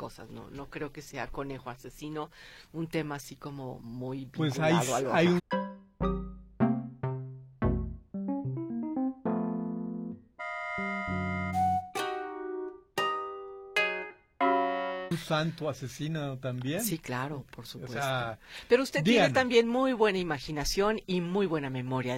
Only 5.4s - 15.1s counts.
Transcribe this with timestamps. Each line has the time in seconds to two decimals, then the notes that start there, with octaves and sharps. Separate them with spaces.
5.51 G3 C5 B5 G#6
6.01 G#1 F#3 G4 D#6
6.60 C3 A3 A#3 C4
7.03 C3
7.62 A1 E2 B2 A3
8.14 G3
8.28 C#4
8.45 C3
8.57 E4
8.70 A#3
8.83 D#4
8.97 C4
9.25 F3 A3 B3 F4 B4
10.39 D#5 F5 B5
10.78 G3
11.07 F#2 D3 F#3
11.54 F#5
11.95 D#4 F#4 G4 F#5
12.98 G4 B4 D#5 A#5
13.76 F#3 D#4 G#4
14.41 F#3 C#4 F#4 G4 F5 B5